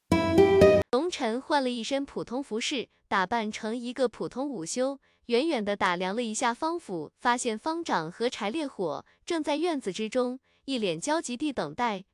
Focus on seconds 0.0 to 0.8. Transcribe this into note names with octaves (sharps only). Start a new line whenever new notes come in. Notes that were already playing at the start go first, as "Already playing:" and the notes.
E4
G4
D#5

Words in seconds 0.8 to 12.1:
龙尘换了一身普通服饰，打扮成一个普通武修，远远的打量了一下方府，发现方丈和柴烈火正在院子之中，一脸焦急地等待。